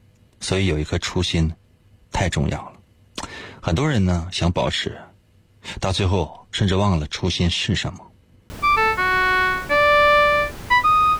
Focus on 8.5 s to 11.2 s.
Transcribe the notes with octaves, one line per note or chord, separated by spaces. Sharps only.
D6
A4
F#4
D5
B5
D#6